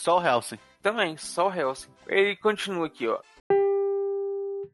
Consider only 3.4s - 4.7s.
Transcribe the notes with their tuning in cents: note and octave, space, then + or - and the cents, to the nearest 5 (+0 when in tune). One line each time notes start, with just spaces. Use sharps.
G4 +20